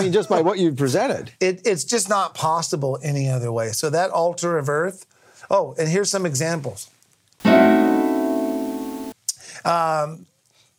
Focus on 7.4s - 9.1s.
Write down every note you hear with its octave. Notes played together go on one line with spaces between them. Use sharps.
A3 C4 C#4 D#4 E4 F#4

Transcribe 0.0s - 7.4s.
I mean just by what you've presented. It, it's just not possible any other way. So that altar of earth. Oh, and here's some examples.